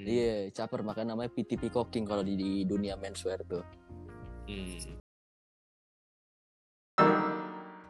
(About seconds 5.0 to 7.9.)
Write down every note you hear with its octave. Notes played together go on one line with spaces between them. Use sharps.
F#2 D3 D#3 G3 A#3 E6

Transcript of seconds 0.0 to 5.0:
iya caper. Makanya namanya PT peacocking kalau di, di dunia menswear tuh. Hmm,